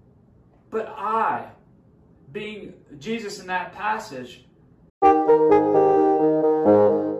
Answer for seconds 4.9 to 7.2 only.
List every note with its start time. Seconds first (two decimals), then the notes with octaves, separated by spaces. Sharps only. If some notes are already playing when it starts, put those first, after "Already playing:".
5.03 D#3 G4
5.26 D#3 A#4
5.49 G#2 G#4
5.72 D#3 G4
5.96 D#3
6.19 D#3
6.43 D#3
6.65 G#2
6.89 D#3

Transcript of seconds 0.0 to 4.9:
but I being Jesus in that passage,